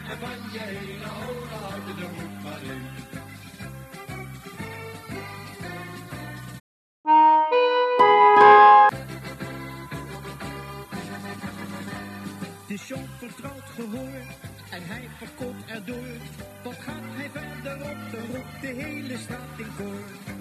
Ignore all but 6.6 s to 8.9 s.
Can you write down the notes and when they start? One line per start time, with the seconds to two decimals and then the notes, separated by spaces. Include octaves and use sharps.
7.07 D#4
7.52 B4
7.99 G#4 B5
8.36 G#4 C5 G#5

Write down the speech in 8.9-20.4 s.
De show vertrouwt gehoor en hij verkoopt erdoor. Wat gaat hij verderop, dan roept de hele straat in koor.